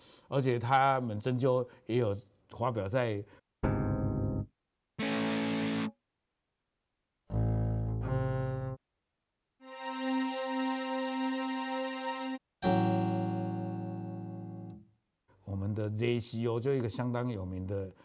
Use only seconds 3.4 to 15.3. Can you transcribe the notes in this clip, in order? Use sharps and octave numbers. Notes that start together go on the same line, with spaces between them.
G1 C#2 G#2 C3
A3 C#4
A1
C3
C4 A#5
A1 F#3 G5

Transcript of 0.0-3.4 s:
而且他们针灸也有发表在